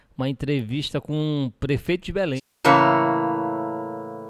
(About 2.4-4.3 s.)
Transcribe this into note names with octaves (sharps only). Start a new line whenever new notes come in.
A2 C#3 E3 A#3 C#5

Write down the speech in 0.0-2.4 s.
Uma entrevista com o prefeito de Belém.